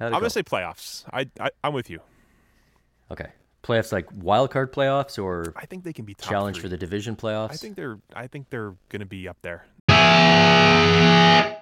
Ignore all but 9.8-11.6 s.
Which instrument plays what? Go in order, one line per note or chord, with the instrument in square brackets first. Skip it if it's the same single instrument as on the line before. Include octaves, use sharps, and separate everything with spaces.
[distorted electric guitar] G#4 E5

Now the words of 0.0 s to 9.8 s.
I'm go? gonna say playoffs. I, I I'm with you. okay. Playoffs like wild card playoffs or I think they can be challenge for the division playoffs? I think they're I think they're going to be up there.